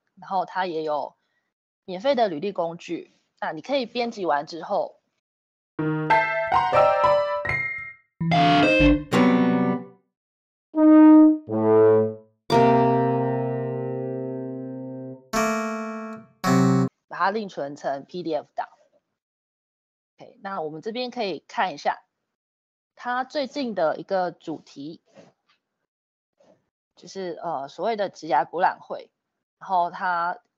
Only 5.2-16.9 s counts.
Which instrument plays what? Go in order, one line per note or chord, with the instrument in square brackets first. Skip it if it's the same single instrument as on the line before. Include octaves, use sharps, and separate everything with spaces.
[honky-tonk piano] D#3
E5 A5 G6 B6 C7
F#5 A#5 C6
C5 D5 D#5 G5 A#5 E6
D5 B5
A#6 C7
[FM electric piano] E3
[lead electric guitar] D3 F5
[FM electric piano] D#4 D#5 [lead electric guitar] C5
[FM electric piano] G#1 D3 D4
[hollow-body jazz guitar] C3 F#3 G3 B3
[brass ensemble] D#4
A2
[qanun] C3 A#3 D6
[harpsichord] A3 A#3
C3 F#3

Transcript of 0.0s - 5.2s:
然后它也有免费的履历工具，那你可以编辑完之后